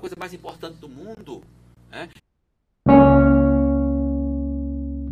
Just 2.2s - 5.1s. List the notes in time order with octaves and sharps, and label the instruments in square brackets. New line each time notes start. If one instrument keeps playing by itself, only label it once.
[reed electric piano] C#2 A#3 C#4 C#5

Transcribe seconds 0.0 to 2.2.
coisa mais importante do mundo, né?